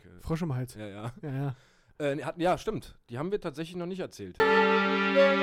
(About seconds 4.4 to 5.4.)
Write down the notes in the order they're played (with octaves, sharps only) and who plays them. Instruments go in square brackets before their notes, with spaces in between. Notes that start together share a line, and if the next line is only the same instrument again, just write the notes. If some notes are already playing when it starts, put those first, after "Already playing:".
Already playing: [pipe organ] G3 C#4 G4 [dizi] A4
[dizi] C#5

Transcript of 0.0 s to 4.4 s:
äh, Frosch im Hals. Ja, ja. Ja, ja. Äh, ja, stimmt. Die haben wir tatsächlich noch nicht erzählt.